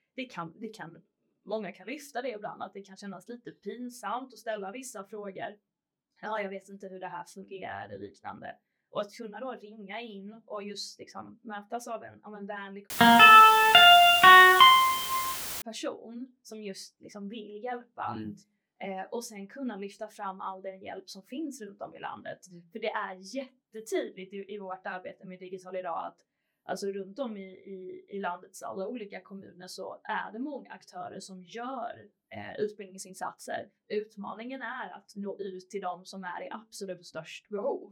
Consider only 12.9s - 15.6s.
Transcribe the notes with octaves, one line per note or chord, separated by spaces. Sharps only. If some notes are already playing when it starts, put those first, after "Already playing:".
A#3
A4
F5
F#4
C6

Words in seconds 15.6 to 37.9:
person som just liksom vill hjälpa. Mm. Eh, och sen kunna lyfta fram all den hjälp som finns runt om i landet. Mm. För det är jättetydligt i, i vårt arbete med Digital idag att alltså runt om i, i, i landets alla olika kommuner så är det många aktörer som gör eh, utbildningsinsatser. Utmaningen är att nå ut till de som är i absolut störst behov.